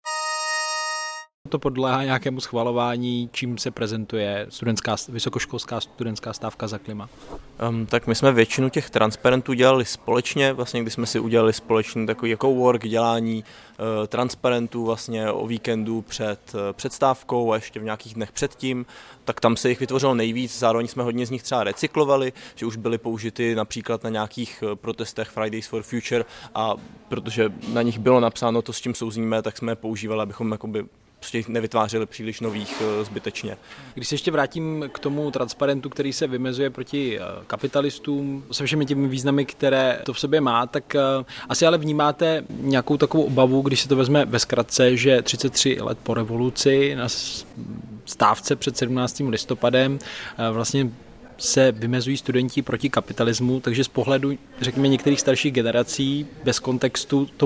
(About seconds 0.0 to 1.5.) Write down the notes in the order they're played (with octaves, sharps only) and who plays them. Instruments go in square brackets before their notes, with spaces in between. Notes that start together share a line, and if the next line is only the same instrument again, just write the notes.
[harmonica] D#5 A#5